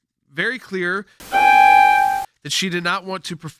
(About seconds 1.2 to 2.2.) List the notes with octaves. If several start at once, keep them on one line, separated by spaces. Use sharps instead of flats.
G5 G#5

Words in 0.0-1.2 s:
very clear